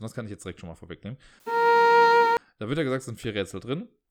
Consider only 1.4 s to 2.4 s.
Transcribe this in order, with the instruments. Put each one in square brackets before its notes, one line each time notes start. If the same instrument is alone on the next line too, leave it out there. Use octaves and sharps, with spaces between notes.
[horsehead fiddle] A#4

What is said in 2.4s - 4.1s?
Da wird ja gesagt, es sind vier Rätsel drin.